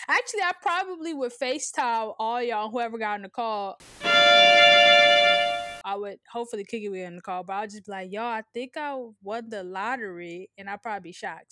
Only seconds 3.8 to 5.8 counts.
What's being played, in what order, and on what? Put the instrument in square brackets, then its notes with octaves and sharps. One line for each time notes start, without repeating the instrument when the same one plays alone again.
[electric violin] D5 F5